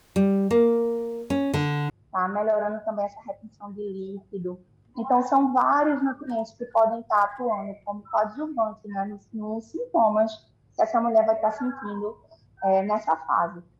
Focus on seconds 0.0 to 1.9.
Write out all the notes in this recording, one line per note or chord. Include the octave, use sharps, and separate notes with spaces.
G3
A#3
C#4
D3